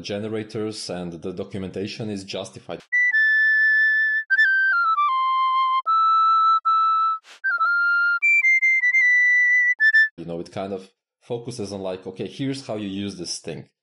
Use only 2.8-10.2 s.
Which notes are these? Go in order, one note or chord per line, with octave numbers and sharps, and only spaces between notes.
B6
A6
G6
A6
G6
F6
E6
D6
C6
E6
E6
G6
F6
E6
F6
D7
C7
C7
B6
C7
B6
A6
A6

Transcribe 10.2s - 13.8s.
You know, it kind of focuses on like, okay, here's how you use this thing